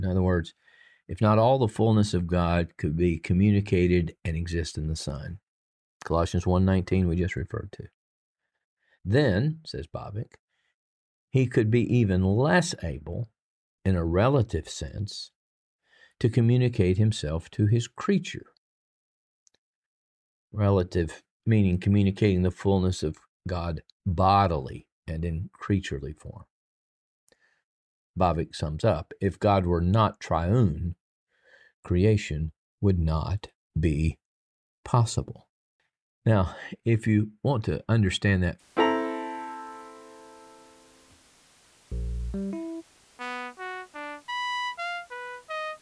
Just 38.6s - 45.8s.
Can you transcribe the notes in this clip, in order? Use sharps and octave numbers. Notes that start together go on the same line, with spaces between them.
C4 E4 A4 A#5
A#1
G3
E4
B3
F#4
D4
B5
F5
B4
D#5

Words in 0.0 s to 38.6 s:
other words, if not all the fullness of God could be communicated and exist in the Son. Colossians 1:19 we just referred to. Then, says Bavinck, he could be even less able, in a relative sense, to communicate himself to his creature. Relative meaning communicating the fullness of God bodily and in creaturely form. Bavinck sums up if God were not triune, creation would not be possible. Now, if you want to understand that